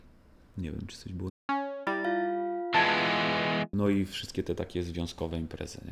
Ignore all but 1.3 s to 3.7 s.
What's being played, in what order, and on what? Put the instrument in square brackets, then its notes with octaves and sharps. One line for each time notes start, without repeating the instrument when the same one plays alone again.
[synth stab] C#4
[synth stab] G3 [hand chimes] E4 A6
[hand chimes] F4 F5
[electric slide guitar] E3 G#3 B3 [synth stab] A5 G#6